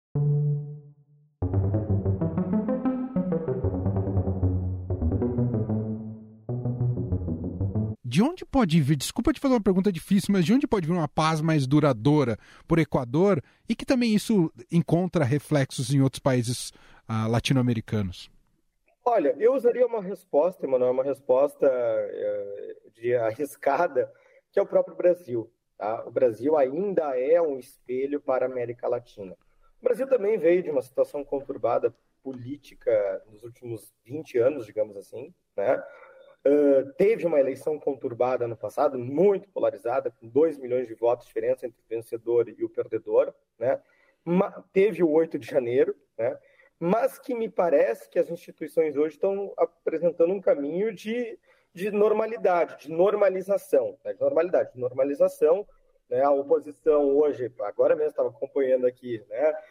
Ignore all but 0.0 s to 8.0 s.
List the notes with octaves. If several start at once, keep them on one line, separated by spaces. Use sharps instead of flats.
D3
F#2
G2
G2
A2
G2
G2
E3
F#3
A3
C4
C4
F#3
E3
C3
F#2
F#2
G2
G2
G2
F#2
G2
F#2
F#2
E2
G2
B2
B2
A2
A2
B2
B2
B2
F#2
F#2
E2
F#2
G2
A2